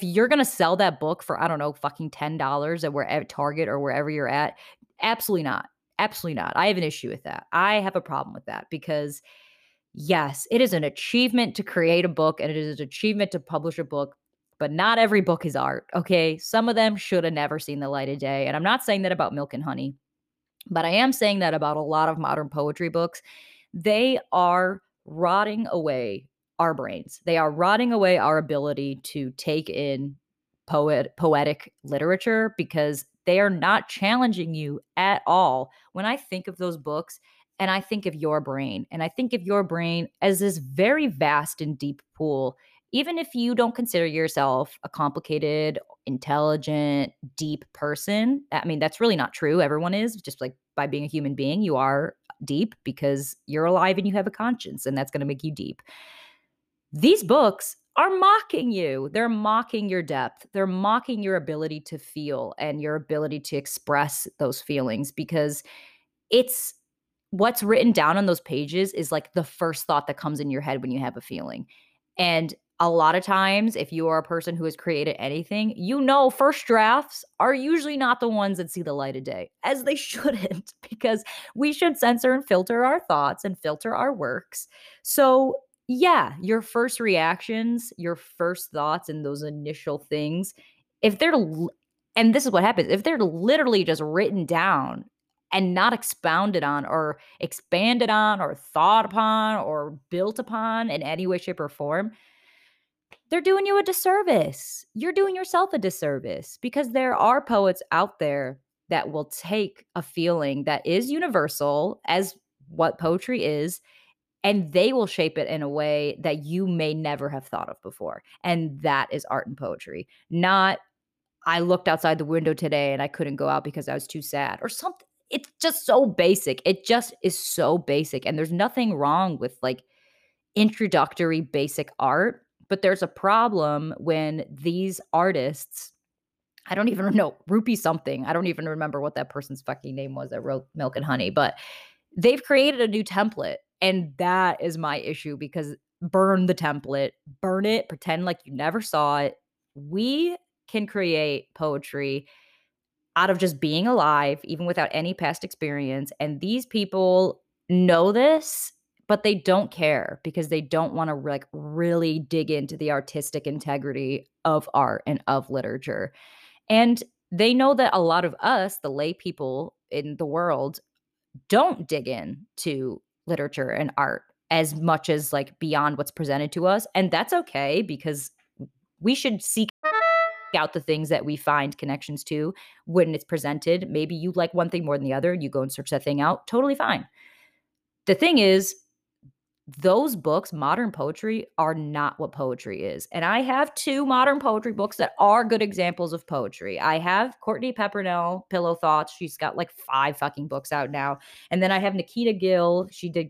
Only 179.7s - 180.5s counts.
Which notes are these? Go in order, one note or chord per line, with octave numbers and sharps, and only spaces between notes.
D#5
A4
E5